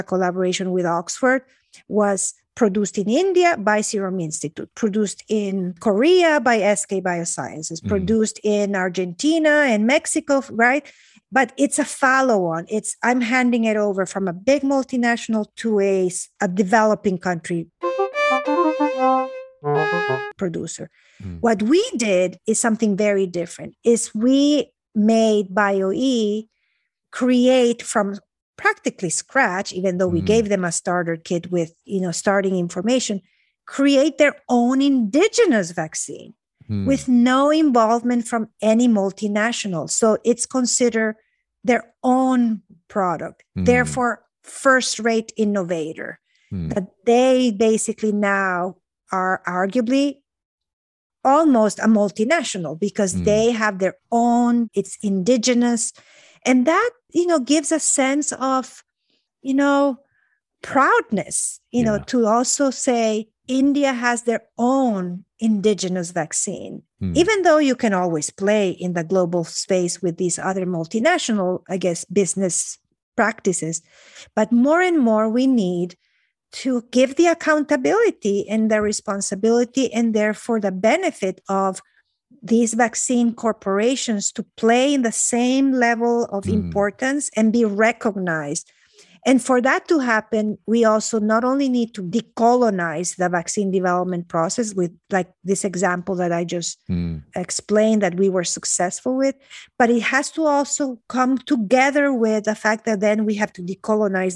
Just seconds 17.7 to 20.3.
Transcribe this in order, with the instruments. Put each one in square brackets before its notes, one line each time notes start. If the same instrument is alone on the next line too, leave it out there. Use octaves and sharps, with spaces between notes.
[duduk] F4 [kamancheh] C5
[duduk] G4
[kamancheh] D5
[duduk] C4
[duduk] D4 [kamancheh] C5
[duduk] F4
D#4
D4
C4
D3
[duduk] D#3 [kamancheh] G#4
[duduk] F3
C3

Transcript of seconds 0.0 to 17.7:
collaboration with Oxford, was produced in India by Serum Institute, produced in Korea by SK Biosciences, mm. produced in Argentina and Mexico, right? But it's a follow on. It's I'm handing it over from a big multinational to a, a developing country